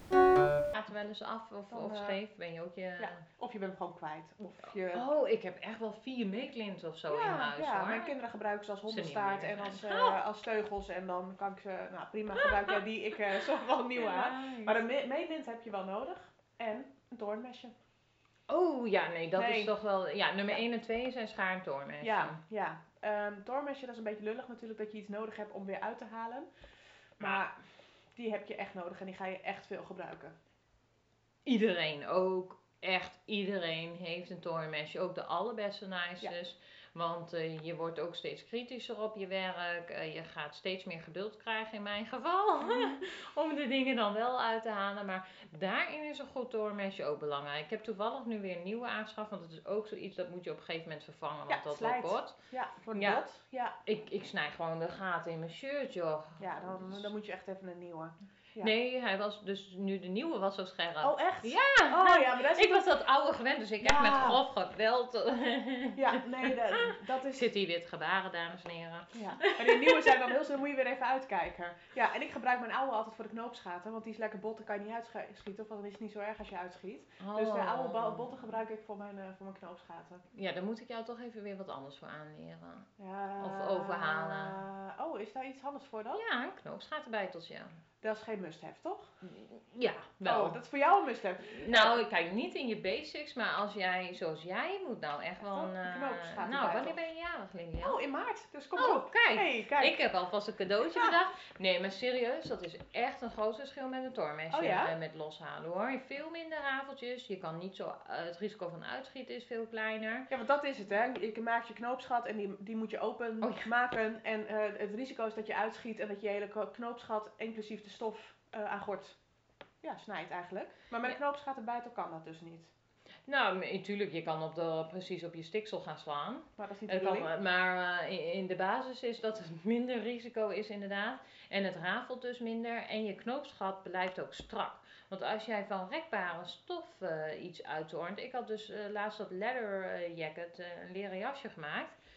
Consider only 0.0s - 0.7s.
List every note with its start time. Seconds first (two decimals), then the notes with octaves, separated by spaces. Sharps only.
0.12 C#4 F#4
0.36 D3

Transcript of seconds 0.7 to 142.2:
gaat er wel eens af of, Dan, of eh, scheef. Ben je ook je... Ja, Of je bent hem gewoon kwijt. Of je... Oh, ik heb echt wel vier meetlinten of zo in huis ja hoor. mijn kinderen gebruiken ze als hondenstaart en als, eh, als teugels. En dan kan ik ze, nou prima, gebruiken die. Ik eh zorg wel een nieuwe aan. Maar een me- meetlint heb je wel nodig. En een toornmesje. Oh ja, nee, dat Nee. is toch wel... Ja, nummer Ja. 1 en 2 zijn schaar en. Ja, ja. Toornmesje, dat is een beetje lullig natuurlijk dat je iets nodig hebt om weer uit te halen. Maar die heb je echt nodig en die ga je echt veel gebruiken. Iedereen ook. Echt iedereen heeft een toornmesje. Ook de allerbeste naaisters. Want eh, je wordt ook steeds kritischer op je werk. Eh, je gaat steeds meer geduld krijgen in mijn geval. om de dingen dan wel uit te halen. Maar daarin is een goed toornmesje ook belangrijk. Ik heb toevallig nu weer een nieuwe aangeschaft. Want het is ook zoiets dat moet je op een gegeven moment vervangen. Want Ja, dat wordt. Ja, Ja. bot. Ja, Ik, ik snij gewoon de gaten in mijn shirt, joh. ja dan, dan moet je echt even een nieuwe. Ja. Nee, hij was dus nu de nieuwe was zo scherp. Oh, echt? Ja! Oh ja, maar dat is Ik was dat oude gewend, dus ik Ja. heb met grof geweld. Ja, nee, dat, dat is... Zit hier te gebaren, dames en heren. Ja. En die nieuwe zijn dan heel snel, moet je weer even uitkijken. Ja, en ik gebruik mijn oude altijd voor de knoopsgaten, want die is lekker bot, dan kan je niet uitschieten, of dan is het niet zo erg als je uitschiet. Dus de oude ba- botten gebruik ik voor mijn, eh, voor mijn knoopsgaten. Ja, dan moet ik jou toch even weer wat anders voor aanleren. Ja. Of overhalen. Oh, is daar iets anders voor dan? Ja, een knoopsgatenbijteltje. Dat is geen must-have, toch? Ja, wel. Oh, dat is voor jou een must-have. Nou, ik kijk niet in je basics, maar als jij, zoals jij, moet nou echt wel een... Knoopsgatenbijtel. nou, wanneer ben je jarig, Lilia? Oh, in maart. Dus kom Oh, op. kijk. Hey, kijk. Ik heb alvast een cadeautje Ja. bedacht. Nee, maar serieus, dat is echt een groot verschil met een toormesje Oh ja? eh, met loshalen hoor. Veel minder rafeltjes. Je kan niet zo, eh, het risico van uitschieten is veel kleiner. Ja, want dat is het, hè. Je maakt je knoopsgat en die, die moet je open Oh, ja. maken. En het risico is dat je uitschiet en dat je hele knoopsgat, inclusief de stof, eh, aan gort ja, snijdt eigenlijk. Maar met een knoopsgat erbij kan dat dus niet. Nou, natuurlijk, je kan op de, precies op je stiksel gaan slaan. Maar dat is niet de kan, maar eh, in, de basis is dat het minder risico is inderdaad. En het rafelt dus minder. En je knoopsgat blijft ook strak. Want als jij van rekbare stof eh, iets uittornt. Ik had dus eh, laatst dat leather eh, jacket, eh, een leren jasje gemaakt.